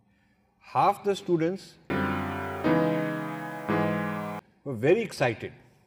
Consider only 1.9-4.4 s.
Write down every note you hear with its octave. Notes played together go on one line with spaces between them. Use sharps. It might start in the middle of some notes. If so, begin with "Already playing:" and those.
Already playing: F#2 D3 G3 C4 F4
C#3 E3 G#3 B3 D#4
G#2 E3 G#3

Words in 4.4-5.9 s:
were very excited